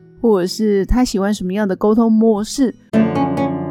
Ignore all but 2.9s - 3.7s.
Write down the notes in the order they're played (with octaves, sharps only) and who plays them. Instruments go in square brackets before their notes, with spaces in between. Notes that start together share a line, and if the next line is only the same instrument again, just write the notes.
[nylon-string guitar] F#2 D3 F3 A3
C#4
C#4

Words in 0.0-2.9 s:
或者是他喜欢什么样的沟通模式。